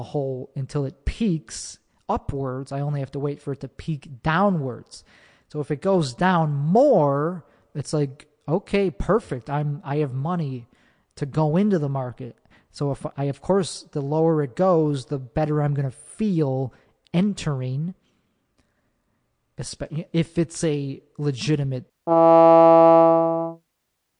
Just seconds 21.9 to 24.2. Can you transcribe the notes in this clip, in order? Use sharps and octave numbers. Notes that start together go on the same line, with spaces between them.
E3